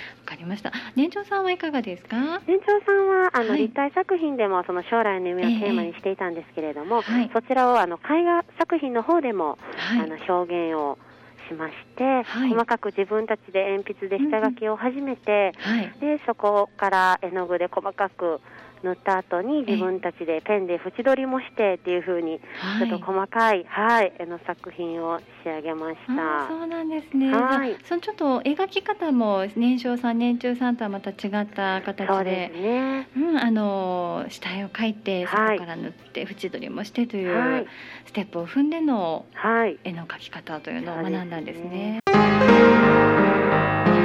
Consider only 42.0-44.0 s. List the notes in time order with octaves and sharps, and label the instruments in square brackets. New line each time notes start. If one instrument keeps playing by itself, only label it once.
[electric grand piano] G4
G#1 G#3 G#4
C5
G#2 G3 A#3 A#4
G#1
G#2 G3
G#1
F3 G#3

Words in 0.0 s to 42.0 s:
かりました。年長さんはいかがですか？年長さんは、あの、はい、立体作品でも、その将来の夢をテーマにしていたんですけれども、えーはい、そちらを、あの、絵画作品の方でも、はい、あの、表現を、しまして、はい、細かく自分たちで鉛筆で下書きを始めて、うんはい、でそこから絵の具で細かく塗った後に自分たちでペンで縁取りもしてっていうふうに、ちょっと細かい、はい、絵の作品を仕上げました。そうなんですね。はい。そのちょっと描き方も年少さん、年中さんとはまた違った形で、そうですね。うん、あの下絵を描いてそこから塗って縁取りもしてという、はい、ステップを踏んでの絵の描き方というのを学んだんですね。